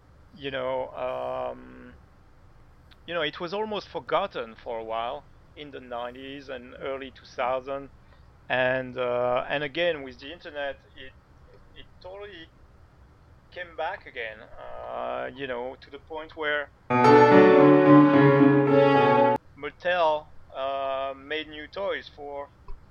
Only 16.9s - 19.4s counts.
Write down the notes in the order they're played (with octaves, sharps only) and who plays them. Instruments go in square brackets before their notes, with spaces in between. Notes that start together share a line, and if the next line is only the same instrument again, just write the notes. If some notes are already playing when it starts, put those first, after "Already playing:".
Already playing: [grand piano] B2
[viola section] D4 [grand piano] A4
[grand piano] F#3
[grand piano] D3 [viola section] C#4
[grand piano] D3
C#3
C#3
[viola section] C#4 [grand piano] A4
[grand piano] B2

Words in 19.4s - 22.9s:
Mattel uh, made new toys for